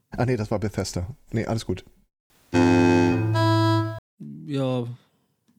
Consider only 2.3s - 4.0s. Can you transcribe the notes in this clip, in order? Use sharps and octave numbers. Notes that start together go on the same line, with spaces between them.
F2 G#2
A2
E4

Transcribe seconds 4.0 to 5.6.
Ja,